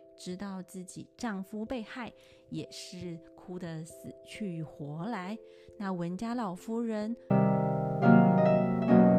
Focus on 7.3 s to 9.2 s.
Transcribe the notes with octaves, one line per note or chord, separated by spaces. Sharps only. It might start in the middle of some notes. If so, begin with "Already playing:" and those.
Already playing: C3 D#3 G3 E5
C3 D#3 F#3 A#3 F5
D#5
E5
E5
E2 B2 F#3 A#3 C#4 D#5